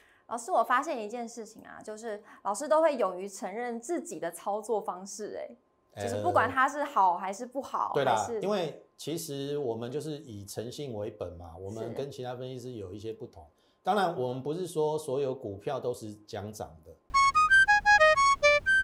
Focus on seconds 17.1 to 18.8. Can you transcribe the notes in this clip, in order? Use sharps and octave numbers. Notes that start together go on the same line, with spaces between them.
C#6
D#6
G6
G#5
G#5
D#5
C#6
D5
G6